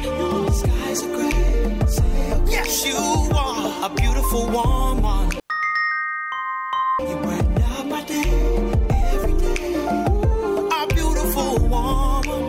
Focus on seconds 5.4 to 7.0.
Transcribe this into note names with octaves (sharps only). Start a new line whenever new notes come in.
D#6 A#6
C7
A#6
G6
C6
C6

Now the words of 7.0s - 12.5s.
You brighten up my day every day. A beautiful woman.